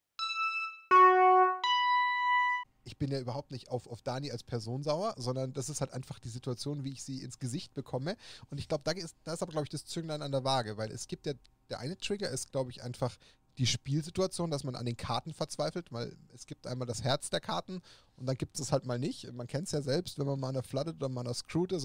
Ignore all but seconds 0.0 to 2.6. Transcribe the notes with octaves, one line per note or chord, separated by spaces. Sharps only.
E6
F#4
B5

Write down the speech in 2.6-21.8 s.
ich bin ja überhaupt nicht auf, auf Dani als Person sauer, sondern das ist halt einfach die Situation, wie ich sie ins Gesicht bekomme. Und ich glaube, da ist, da ist aber, glaube ich, das Zünglein an der Waage, weil es gibt ja, der eine Trigger ist, glaube ich, einfach die Spielsituation, dass man an den Karten verzweifelt, weil es gibt einmal das Herz der Karten und dann gibt es halt mal nicht. Man kennt es ja selbst, wenn man mal eine flooded oder mal eine screwed ist